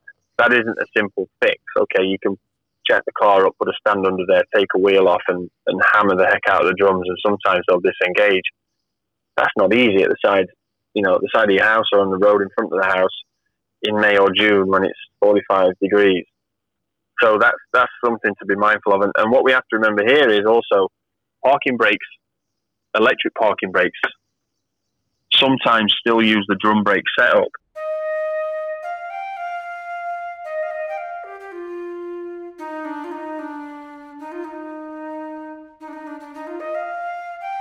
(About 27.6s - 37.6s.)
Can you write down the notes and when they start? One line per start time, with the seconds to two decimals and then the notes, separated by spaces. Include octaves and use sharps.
27.75 D#5
28.83 F5
29.10 G5
29.37 F5
30.45 D#5
30.63 F5
30.71 D#5
30.89 G5
30.97 F5
31.24 G4
31.40 G4
31.52 F4
32.58 D#4
32.85 D4
33.04 F4
33.11 D#4
33.39 D4
34.19 D#4
34.32 F4
34.44 D#4
35.80 D#4
35.88 D4
35.93 D#4
36.07 D4
36.20 D4
36.34 D#4
36.47 F4
36.60 D#5
36.75 F5
37.41 G5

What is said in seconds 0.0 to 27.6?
that isn't a simple fix. Okay, you can jack the car up, put a stand under there, take a wheel off, and, and hammer the heck out of the drums, and sometimes they'll disengage. That's not easy at the side, you know, at the side of your house or on the road in front of the house in May or June when it's 45 degrees. So that's that's something to be mindful of. And, and what we have to remember here is also parking brakes, electric parking brakes sometimes still use the drum brake setup.